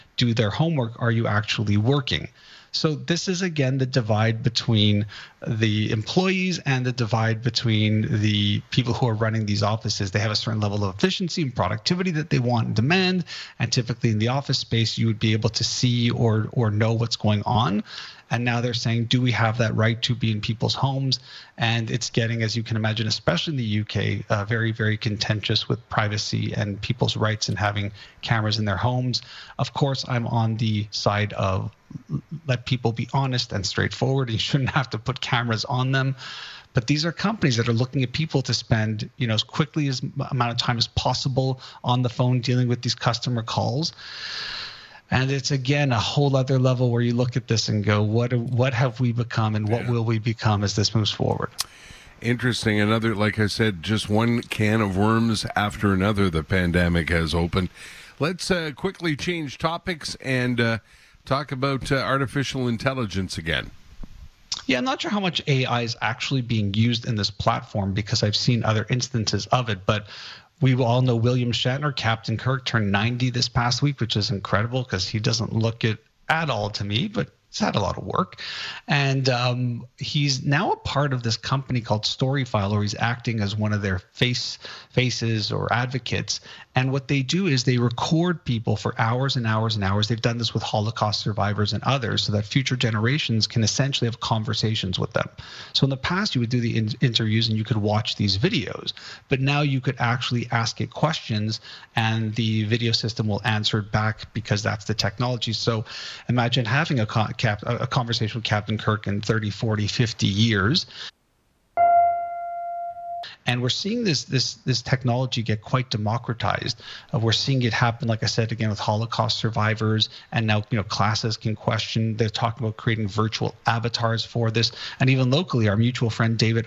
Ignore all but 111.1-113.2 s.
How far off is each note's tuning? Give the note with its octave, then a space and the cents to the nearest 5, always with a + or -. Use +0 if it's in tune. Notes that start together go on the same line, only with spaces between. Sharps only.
F5 -15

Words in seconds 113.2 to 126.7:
And we're seeing this, this, this technology get quite democratized. Uh, we're seeing it happen, like I said, again, with Holocaust survivors, and now you know classes can question. They're talking about creating virtual avatars for this, and even locally, our mutual friend David